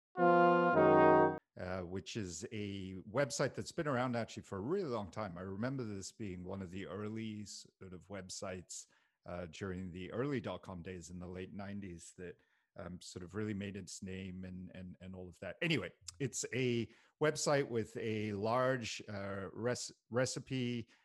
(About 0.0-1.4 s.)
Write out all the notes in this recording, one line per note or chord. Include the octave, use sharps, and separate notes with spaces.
F3 B3 F4
F#2 D#3 G#3 D#4 F#4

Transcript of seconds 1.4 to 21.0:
uh, which is a website that's been around actually for a really long time. I remember this being one of the early sort of websites uh, during the early dot com days in the late 90s that um, sort of really made its name and, and, and all of that. Anyway, it's a website with a large uh, res- recipe